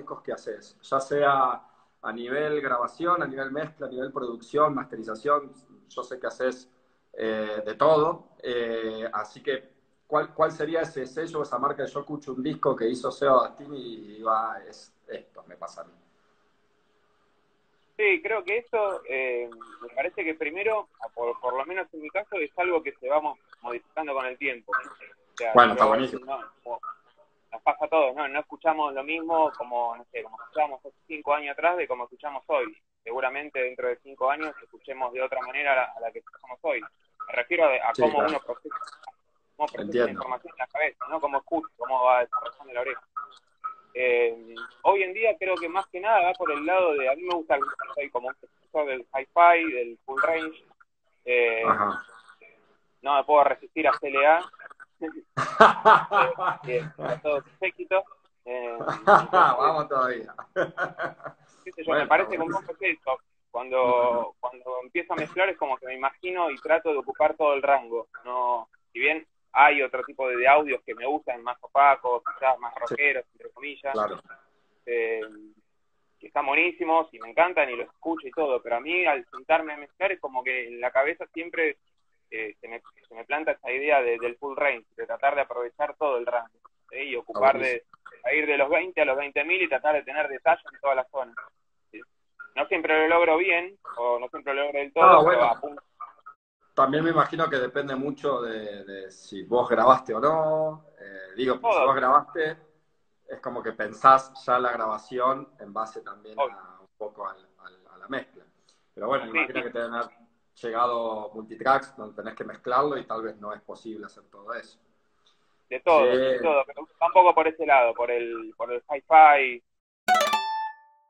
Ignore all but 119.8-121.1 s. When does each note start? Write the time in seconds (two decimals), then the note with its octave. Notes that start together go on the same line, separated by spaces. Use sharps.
120.08 F#5
120.14 E5
120.21 D5
120.27 D6
120.33 A5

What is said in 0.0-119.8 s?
discos que haces? Ya sea a nivel grabación, a nivel mezcla, a nivel producción, masterización, yo sé que haces eh, de todo, eh, así que ¿cuál, ¿cuál sería ese sello, esa marca Yo escucho un disco que hizo Seo Dastini y va, es esto, me pasa a mí? Sí, creo que eso eh, me parece que primero, por, por, lo menos en mi caso, es algo que se va modificando con el tiempo. bueno, está buenísimo. nos pasa a todos, ¿no? No escuchamos lo mismo como, no sé, como escuchábamos hace cinco años atrás de como escuchamos hoy. Seguramente dentro de cinco años escuchemos de otra manera a la, que escuchamos hoy. Me refiero a, cómo uno procesa, cómo procesa la información en la cabeza, ¿no? Cómo escucha, cómo va desarrollando la oreja. Eh, hoy en día creo que más que nada va por el lado de, a mí me gusta, soy como un profesor del hi-fi, del full range, eh, no me puedo resistir a CLA, eh, todo éxito. Eh, Vamos todavía. me parece que un poco eso. Cuando, cuando empiezo a mezclar es como que me imagino y trato de ocupar todo el rango. No, si bien hay otro tipo de, audios que me gustan, más opacos, quizás más rockeros, entre comillas, eh, que están buenísimos y me encantan y los escucho y todo, pero a mí al sentarme a mezclar es como que en la cabeza siempre eh, se, me, se, me, planta esa idea del full range, de tratar de aprovechar todo el rango y ocupar de ir de los 20 a los 20.000 y tratar de tener detalles en todas las zonas. No siempre lo logro bien, o no siempre lo logro del todo, pero a punto también me imagino que depende mucho de, si vos grabaste o no. Eh, digo, si vos grabaste, es como que pensás ya la grabación en base también a, un poco a la mezcla. Pero bueno, me imagino que te deben haber llegado multitracks donde tenés que mezclarlo y tal vez no es posible hacer todo eso. De todo, de todo, pero tampoco por ese lado, por el, por el hi-fi.